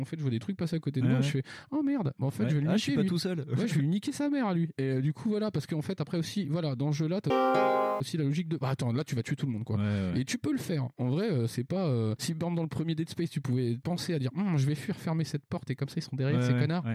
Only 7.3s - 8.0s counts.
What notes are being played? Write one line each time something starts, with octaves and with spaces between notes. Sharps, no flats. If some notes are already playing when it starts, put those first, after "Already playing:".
Already playing: C4 G4 A#4
G#3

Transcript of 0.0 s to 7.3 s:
fait je vois des trucs passer à côté de Ouais, moi. ouais. Je fais oh merde, Bah, en fait je vais le Ah, niquer. je suis pas lui. tout seul. Ouais, je vais lui niquer sa mère à lui. Et euh, du coup voilà parce qu'en fait après aussi voilà dans ce jeu-là t'as